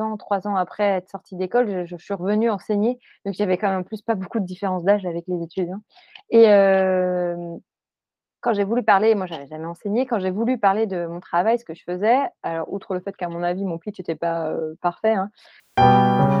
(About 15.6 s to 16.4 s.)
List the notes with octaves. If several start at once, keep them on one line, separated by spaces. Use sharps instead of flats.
B2 G3 B3 G5
C#3 G3 C#4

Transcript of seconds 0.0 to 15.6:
ans, trois ans après être sortie d'école, je, suis revenue enseigner. Donc j'avais quand même plus pas beaucoup de différence d'âge avec les étudiants. Et quand j'ai voulu parler, moi j'avais jamais enseigné, quand j'ai voulu parler de mon travail, ce que je faisais, alors outre le fait qu'à mon avis mon pitch n'était pas euh, parfait. Hein,